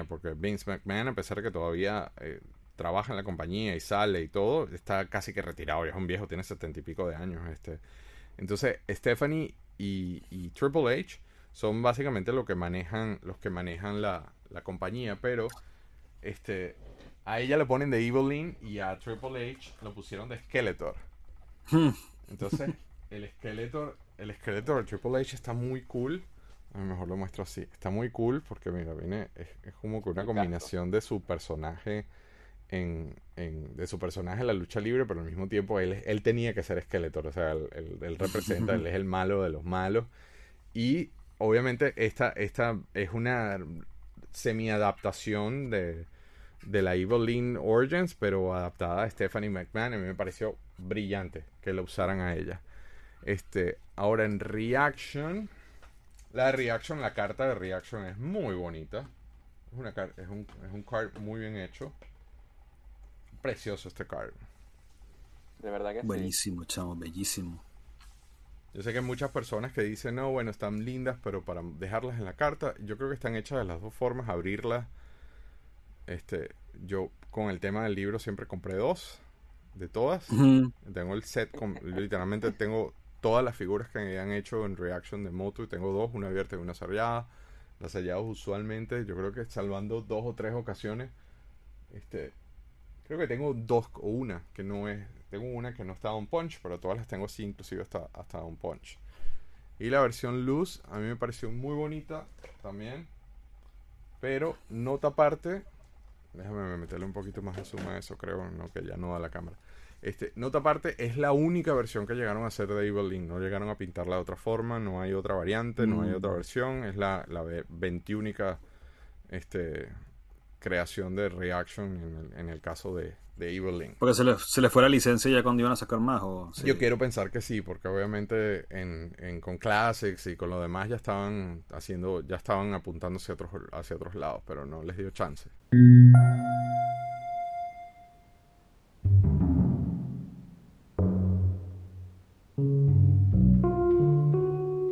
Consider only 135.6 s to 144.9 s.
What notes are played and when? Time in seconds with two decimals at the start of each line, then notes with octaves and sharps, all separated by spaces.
135.72 B2
136.15 F5
139.05 G2
139.23 D#2 D3 G3
139.40 F3 C4 C#4
139.58 C3 F3 G3 A#3
140.99 F#2
142.58 C#3
142.88 G2
143.33 B1
143.64 F4
144.00 D3
144.34 F#4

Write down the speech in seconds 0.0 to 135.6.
Porque Vince McMahon, a pesar de que todavía eh, trabaja en la compañía y sale y todo, está casi que retirado. Ya es un viejo, tiene setenta y pico de años. Este. Entonces, Stephanie y, y Triple H son básicamente lo que manejan, los que manejan la, la compañía. Pero este, a ella le ponen de Evelyn y a Triple H lo pusieron de Skeletor. Hmm. Entonces, el Skeletor, el Skeletor de Triple H está muy cool. A lo mejor lo muestro así. Está muy cool porque, mira, viene, es, es como que una combinación de su personaje de su personaje la lucha libre, pero al mismo tiempo él, él tenía que ser Skeletor. O sea, él, él- representa, él es el malo de los malos. Y obviamente esta, esta es una semi-adaptación de, de la Evelyn Origins, pero adaptada a Stephanie McMahon. A mí me pareció brillante que la usaran a ella. Este, ahora en Reaction, la de Reaction, la carta de Reaction es muy bonita. Es, una es, un, es un card muy bien hecho. Precioso este card. De verdad que sí. Buenísimo, chamo, bellísimo. Yo sé que hay muchas personas que dicen, no, bueno, están lindas, pero para dejarlas en la carta, yo creo que están hechas de las dos formas, abrirlas. Este, yo con el tema del libro siempre compré dos, de todas. Ujú. Tengo el set, con, literalmente tengo todas las figuras que han hecho en Reaction de Moto y tengo dos, una abierta y una sellada. Las selladas usualmente, yo creo que salvando dos o tres ocasiones, este, creo que tengo dos o una que no es, tengo una que no está on punch, pero todas las tengo así, inclusive hasta, hasta on punch. Y la versión luz a mí me pareció muy bonita también, pero nota aparte, déjame meterle un poquito más de zoom a eso, creo, no que ya no da la cámara. Este, nota aparte, es la única versión que llegaron a hacer de Evil Link. No llegaron a pintarla de otra forma, no hay otra variante, no hay Mm. otra versión. Es la, la ve- 21 este, creación de Reaction en el, en el caso de, de Evil Link. Porque se le, se le fue la licencia ya cuando iban a sacar más. O, sí. Yo quiero pensar que sí, porque obviamente en, en- con Classics y con lo demás ya estaban haciendo, ya estaban apuntándose hacia otros, hacia otros lados, pero no les dio chance.